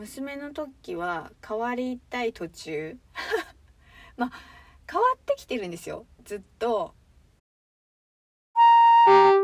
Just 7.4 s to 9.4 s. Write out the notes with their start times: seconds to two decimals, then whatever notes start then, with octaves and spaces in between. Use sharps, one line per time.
8.57 A#5
9.07 G4